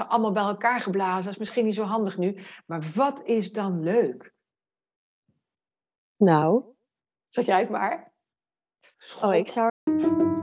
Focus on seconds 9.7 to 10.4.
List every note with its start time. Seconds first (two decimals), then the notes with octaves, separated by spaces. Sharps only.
9.87 D#4
10.03 E4
10.20 E4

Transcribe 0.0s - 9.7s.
allemaal bij elkaar geblazen. Dat is misschien niet zo handig nu. Maar wat is dan leuk? Nou, Zeg jij het maar. oh, ik zou